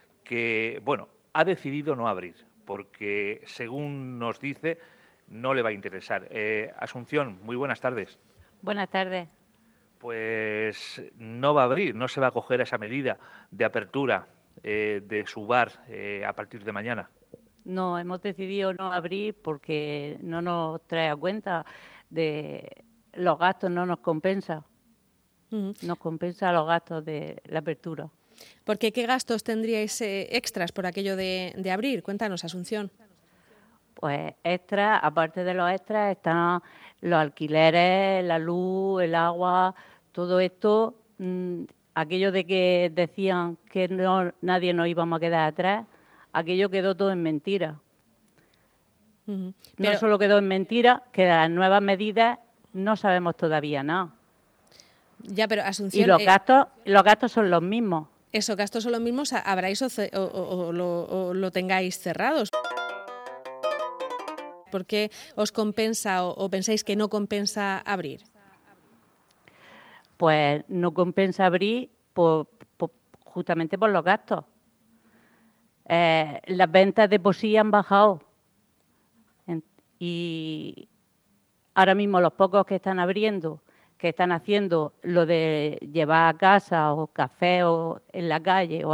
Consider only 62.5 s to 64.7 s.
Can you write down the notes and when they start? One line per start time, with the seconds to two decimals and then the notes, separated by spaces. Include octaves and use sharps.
62.53 B2 D#5
62.64 F5
62.70 B2
62.77 F5
62.89 G3
63.08 B3
63.26 C3
63.45 C3
63.63 F3 D#5
63.71 D5
63.79 D#5
63.82 B3
64.00 D3 C5
64.10 B4
64.19 D3 G4
64.28 D#4
64.38 F3 D4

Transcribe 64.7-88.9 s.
¿Por qué os compensa o pensáis que no compensa abrir? Pues no compensa abrir por, justamente por los gastos. Eh, las ventas de poesía han bajado y ahora mismo los pocos que están abriendo, que están haciendo lo de llevar a casa o café o en la calle o